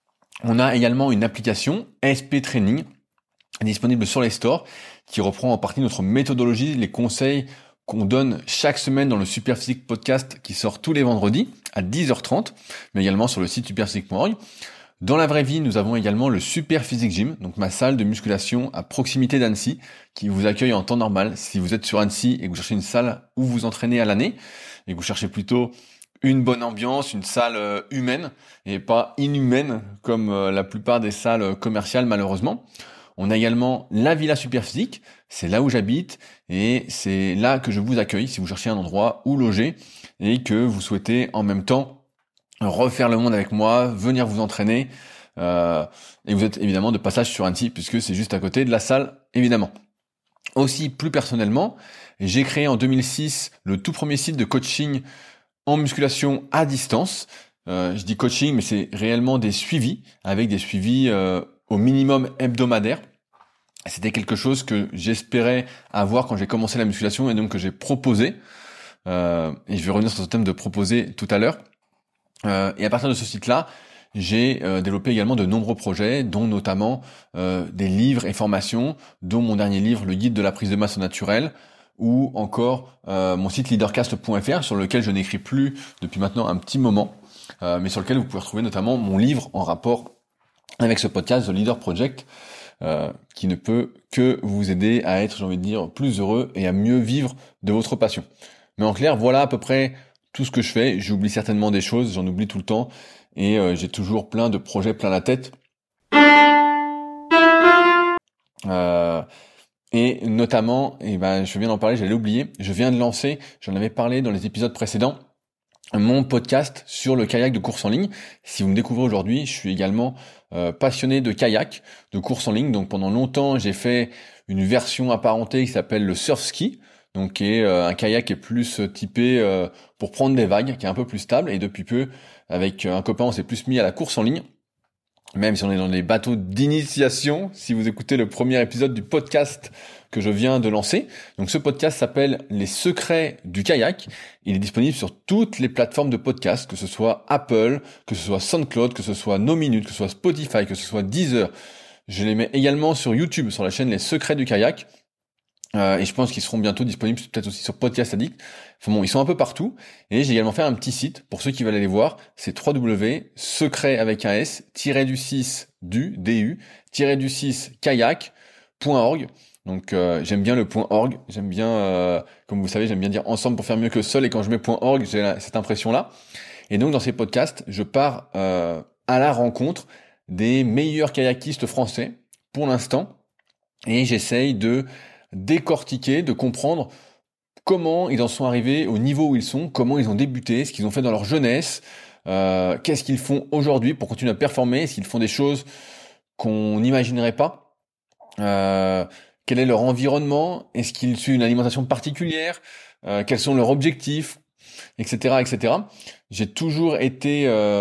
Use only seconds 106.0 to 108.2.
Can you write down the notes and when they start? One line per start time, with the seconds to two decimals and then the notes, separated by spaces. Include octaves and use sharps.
106.12 D4
107.31 E4
107.61 F4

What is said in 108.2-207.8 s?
Euh, et notamment, et ben, je viens d'en parler, j'allais oublier, je viens de lancer, j'en avais parlé dans les épisodes précédents, mon podcast sur le kayak de course en ligne. Si vous me découvrez aujourd'hui, je suis également euh, passionné de kayak, de course en ligne. Donc pendant longtemps, j'ai fait une version apparentée qui s'appelle le surf ski, donc qui est euh, un kayak qui est plus euh, typé pour prendre des vagues, qui est un peu plus stable. Et depuis peu, avec un copain, on s'est plus mis à la course en ligne même si on est dans les bateaux d'initiation, si vous écoutez le premier épisode du podcast que je viens de lancer. Donc ce podcast s'appelle Les secrets du kayak. Il est disponible sur toutes les plateformes de podcast, que ce soit Apple, que ce soit SoundCloud, que ce soit No Minutes, que ce soit Spotify, que ce soit Deezer. Je les mets également sur YouTube, sur la chaîne Les secrets du kayak. Euh, et je pense qu'ils seront bientôt disponibles peut-être aussi sur Podcast Addict. Enfin bon, ils sont un peu partout. Et j'ai également fait un petit site pour ceux qui veulent aller voir. C'est www.secret avec un S, du 6 du, du, du 6 kayak.org. Donc euh, j'aime bien le point .org, j'aime bien, euh, comme vous savez, j'aime bien dire ensemble pour faire mieux que seul. Et quand je mets point .org, j'ai cette impression-là. Et donc dans ces podcasts, je pars à la rencontre des meilleurs kayakistes français pour l'instant. Et j'essaye de décortiquer, de comprendre comment ils en sont arrivés au niveau où ils sont, comment ils ont débuté, ce qu'ils ont fait dans leur jeunesse, euh, qu'est-ce qu'ils font aujourd'hui pour continuer à performer, s'ils font des choses qu'on n'imaginerait pas, euh, quel est leur environnement, est-ce qu'ils suivent une alimentation particulière, euh, quels sont leurs objectifs, etc., etc. J'ai toujours été